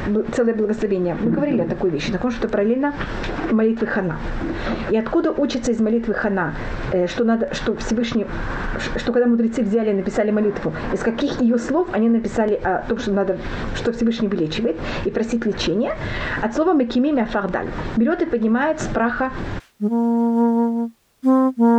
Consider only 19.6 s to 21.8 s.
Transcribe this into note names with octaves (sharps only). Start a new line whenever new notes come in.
G#3
A#3
C4
A#3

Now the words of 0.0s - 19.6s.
целое благословение. Мы говорили о такой вещи, таком, что параллельно молитвы Хана. И откуда учится из молитвы Хана, э, что надо, что Всевышний, что когда мудрецы взяли и написали молитву, из каких ее слов они написали о том, что надо, что Всевышний вылечивает и просить лечения, от слова «мекимими афардаль» берет и поднимает с праха